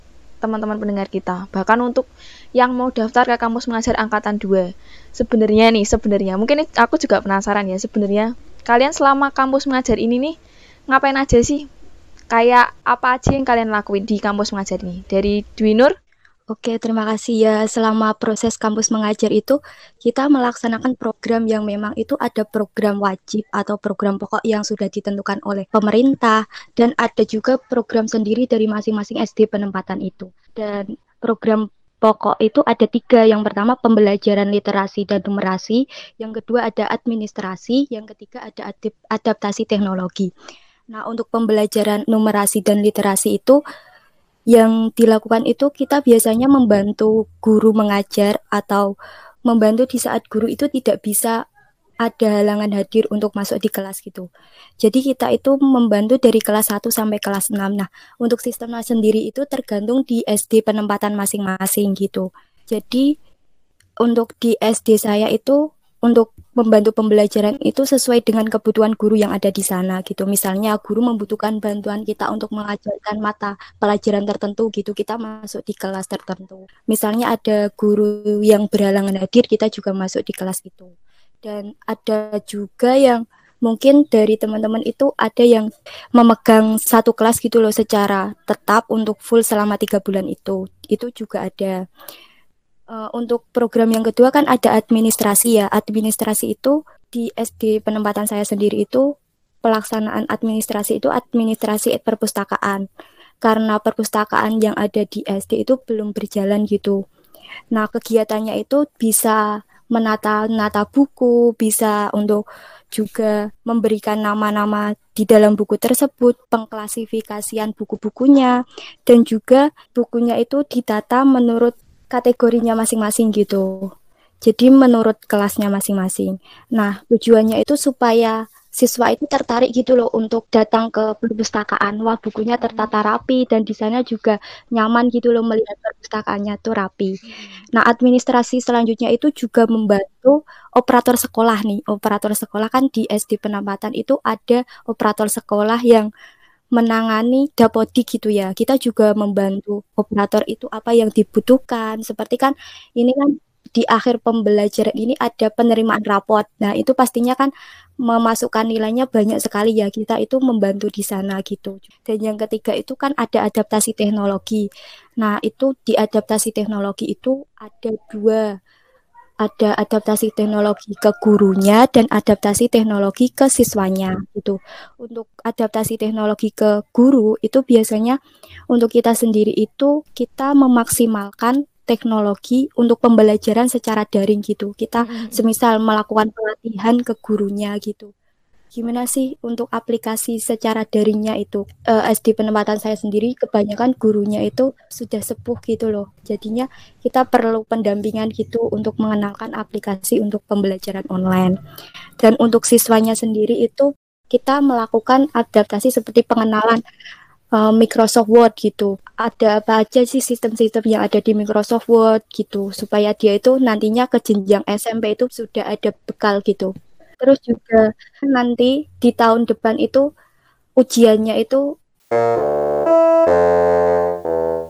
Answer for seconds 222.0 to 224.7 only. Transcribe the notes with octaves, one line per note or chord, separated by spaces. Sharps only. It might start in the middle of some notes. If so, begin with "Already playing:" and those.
A#2
D2
E4
F2
E2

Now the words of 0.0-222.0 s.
teman-teman pendengar kita. Bahkan untuk yang mau daftar ke kampus mengajar angkatan 2. Sebenarnya nih, sebenarnya mungkin aku juga penasaran ya sebenarnya kalian selama kampus mengajar ini nih ngapain aja sih? Kayak apa aja yang kalian lakuin di kampus mengajar ini? Dari Dwi Nur? Oke, terima kasih ya. Selama proses kampus mengajar itu, kita melaksanakan program yang memang itu ada program wajib atau program pokok yang sudah ditentukan oleh pemerintah, dan ada juga program sendiri dari masing-masing SD penempatan itu. Dan program pokok itu ada tiga. Yang pertama pembelajaran literasi dan numerasi, yang kedua ada administrasi, yang ketiga ada adaptasi teknologi. Nah, untuk pembelajaran numerasi dan literasi itu yang dilakukan itu kita biasanya membantu guru mengajar atau membantu di saat guru itu tidak bisa ada halangan hadir untuk masuk di kelas gitu. Jadi kita itu membantu dari kelas 1 sampai kelas 6. Nah, untuk sistemnya sendiri itu tergantung di SD penempatan masing-masing gitu. Jadi untuk di SD saya itu untuk membantu pembelajaran itu sesuai dengan kebutuhan guru yang ada di sana gitu. Misalnya guru membutuhkan bantuan kita untuk mengajarkan mata pelajaran tertentu gitu, kita masuk di kelas tertentu. Misalnya ada guru yang berhalangan hadir, kita juga masuk di kelas itu. Dan ada juga yang mungkin dari teman-teman itu ada yang memegang satu kelas gitu loh secara tetap untuk full selama tiga bulan itu. Itu juga ada. Uh, untuk program yang kedua kan ada administrasi ya. Administrasi itu di SD penempatan saya sendiri itu pelaksanaan administrasi itu administrasi perpustakaan. Karena perpustakaan yang ada di SD itu belum berjalan gitu. Nah, kegiatannya itu bisa menata-nata buku, bisa untuk juga memberikan nama-nama di dalam buku tersebut, pengklasifikasian buku-bukunya, dan juga bukunya itu didata menurut kategorinya masing-masing gitu. Jadi menurut kelasnya masing-masing. Nah, tujuannya itu supaya siswa itu tertarik gitu loh untuk datang ke perpustakaan. Wah, bukunya tertata rapi dan di sana juga nyaman gitu loh melihat perpustakaannya tuh rapi. Nah, administrasi selanjutnya itu juga membantu operator sekolah nih. Operator sekolah kan di SD penempatan itu ada operator sekolah yang menangani dapodi gitu ya. Kita juga membantu operator itu apa yang dibutuhkan. Seperti kan ini kan di akhir pembelajaran ini ada penerimaan rapot. Nah, itu pastinya kan memasukkan nilainya banyak sekali ya. Kita itu membantu di sana gitu. Dan yang ketiga itu kan ada adaptasi teknologi. Nah, itu di adaptasi teknologi itu ada dua ada adaptasi teknologi ke gurunya dan adaptasi teknologi ke siswanya gitu. Untuk adaptasi teknologi ke guru itu biasanya untuk kita sendiri itu kita memaksimalkan teknologi untuk pembelajaran secara daring gitu. Kita semisal melakukan pelatihan ke gurunya gitu gimana sih untuk aplikasi secara daringnya itu uh, SD penempatan saya sendiri kebanyakan gurunya itu sudah sepuh gitu loh jadinya kita perlu pendampingan gitu untuk mengenalkan aplikasi untuk pembelajaran online dan untuk siswanya sendiri itu kita melakukan adaptasi seperti pengenalan uh, Microsoft Word gitu. Ada apa aja sih sistem-sistem yang ada di Microsoft Word gitu supaya dia itu nantinya ke jenjang SMP itu sudah ada bekal gitu. Terus juga nanti di tahun depan itu ujiannya itu